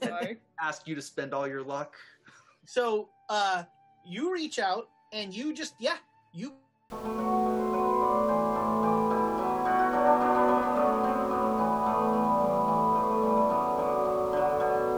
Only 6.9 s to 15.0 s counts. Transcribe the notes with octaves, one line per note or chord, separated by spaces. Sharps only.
B2 A3
A3
F#3 F#4
F#4
B2 E5
C5
F#3 B4
C5
A2 D5
E3 C5
A2 A4
E3 G4
B2 E4
F#3 E4
B2 F#4
F#4
F#3 D4
D4
F#2 D4
B3
F#3 B3
B3
F#2 A3
F#3 C4
A2 B3
E3 B3
A2 A3
B3
E3 B3
G3
A2 G3
E3 A3
A2 A3
A3
E3 G3
A3
F#2 B3
D3 F#3
F#2
D3 F#3
B2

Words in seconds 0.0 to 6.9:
Ask you to spend all your luck. So uh, you reach out and you just yeah you